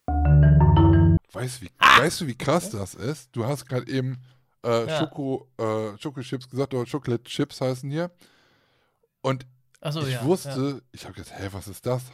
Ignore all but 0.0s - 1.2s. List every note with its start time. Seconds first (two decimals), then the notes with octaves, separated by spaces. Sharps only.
0.08 D2
0.25 D3
0.43 E3
0.61 F#2
0.77 F#2 E4
0.93 E3